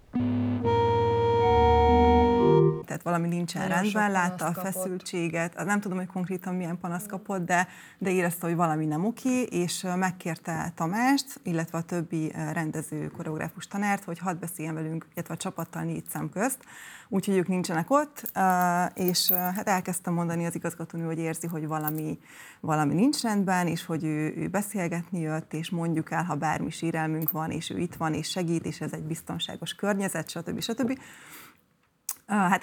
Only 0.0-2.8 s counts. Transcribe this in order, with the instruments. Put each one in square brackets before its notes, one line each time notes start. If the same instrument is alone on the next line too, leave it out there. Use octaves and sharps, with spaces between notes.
[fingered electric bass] G#2 B3
[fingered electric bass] F#2 A2 [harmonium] A#4
[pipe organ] D#2 F#5
[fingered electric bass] G2 B3
[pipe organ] D#3 F4 G4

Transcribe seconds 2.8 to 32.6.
tehát valami nincsen Nagyon rendben, látta a feszültséget, kapott. nem tudom, hogy konkrétan milyen panasz kapott, de, de érezte, hogy valami nem oké, és megkérte Tamást, illetve a többi rendező koreográfus tanárt, hogy hadd beszéljen velünk, illetve a csapattal négy szem közt, úgyhogy ők nincsenek ott, és hát elkezdtem mondani az igazgatónő, hogy érzi, hogy valami, valami nincs rendben, és hogy ő, ő beszélgetni jött, és mondjuk el, ha bármi sírelmünk van, és ő itt van, és segít, és ez egy biztonságos környezet, stb. stb. Hát